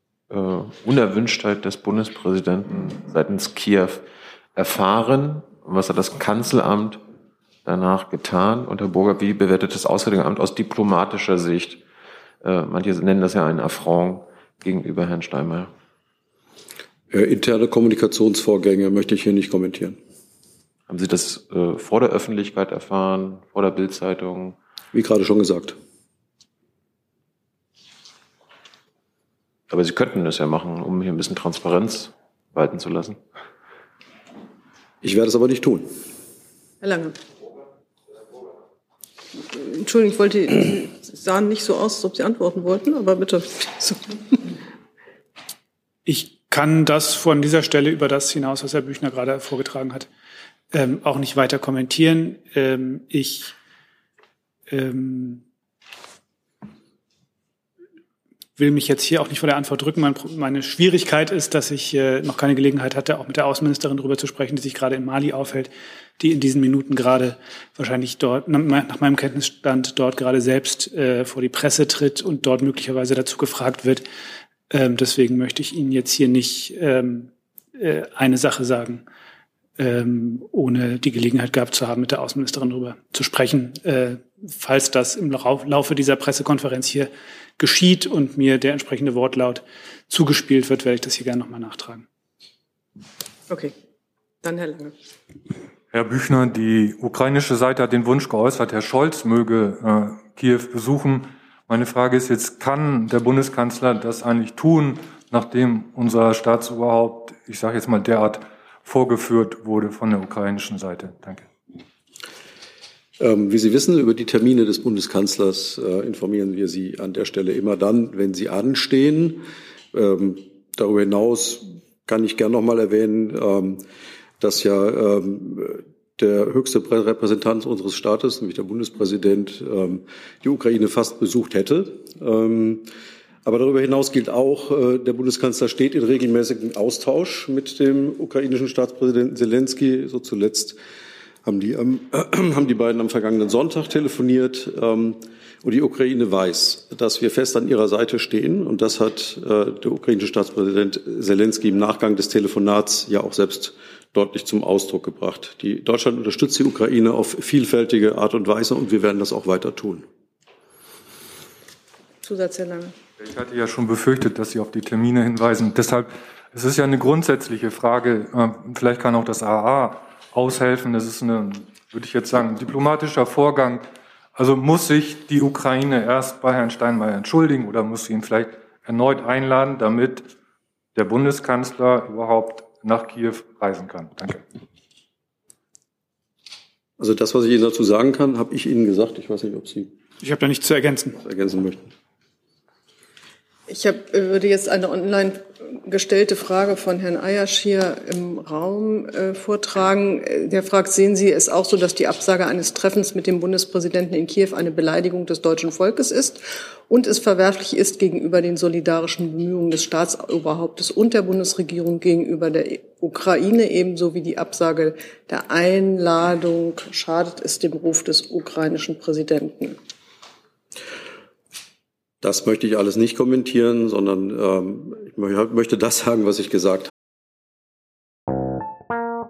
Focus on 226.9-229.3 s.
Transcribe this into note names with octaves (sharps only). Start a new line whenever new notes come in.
C2
A5
A#3